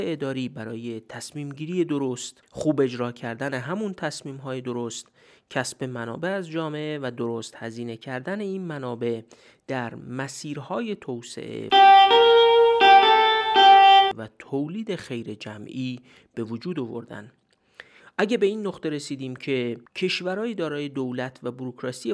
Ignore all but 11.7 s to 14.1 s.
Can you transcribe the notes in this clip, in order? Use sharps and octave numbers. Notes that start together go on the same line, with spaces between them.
G4
A#4
G4
A4
G4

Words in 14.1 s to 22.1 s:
و تولید خیر جمعی به وجود آوردن اگه به این نقطه رسیدیم که کشورهای دارای دولت و بروکراسی